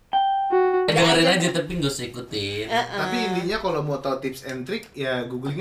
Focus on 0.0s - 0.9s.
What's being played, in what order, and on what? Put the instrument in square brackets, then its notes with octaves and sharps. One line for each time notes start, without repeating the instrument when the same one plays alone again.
[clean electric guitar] G5
[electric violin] F#4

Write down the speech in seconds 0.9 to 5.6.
ada dengerin aja. aja tapi gak usah ikutin Tapi intinya kalau mau tahu tips and trick ya googling